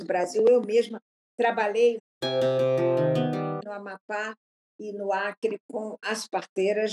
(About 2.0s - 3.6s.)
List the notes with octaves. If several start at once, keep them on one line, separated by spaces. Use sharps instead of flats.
C3 G#5
C3
C3
F3
D#3
B3
G3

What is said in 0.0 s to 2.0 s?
do Brasil. Eu mesma trabalhei